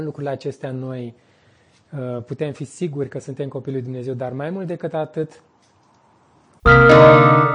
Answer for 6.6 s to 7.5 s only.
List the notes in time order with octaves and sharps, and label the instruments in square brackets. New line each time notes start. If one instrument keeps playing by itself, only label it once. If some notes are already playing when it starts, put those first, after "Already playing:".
[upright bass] C3 [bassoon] A#3 [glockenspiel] D#6 F6 B6
[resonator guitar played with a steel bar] D3 D#4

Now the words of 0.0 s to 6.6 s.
lucrurile acestea în noi, uh, putem fi siguri că suntem copilul lui Dumnezeu, dar mai mult decât atât,